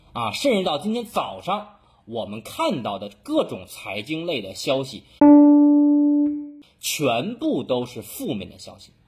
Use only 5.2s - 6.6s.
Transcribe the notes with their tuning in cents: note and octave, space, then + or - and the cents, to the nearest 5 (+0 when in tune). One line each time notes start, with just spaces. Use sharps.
D4 -10